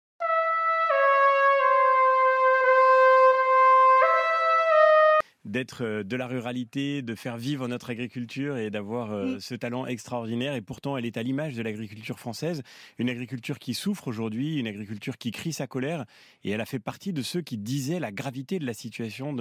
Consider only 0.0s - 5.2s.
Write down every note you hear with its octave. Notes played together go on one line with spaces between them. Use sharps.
E5
C#5
C5
C5
C5
E5
D#5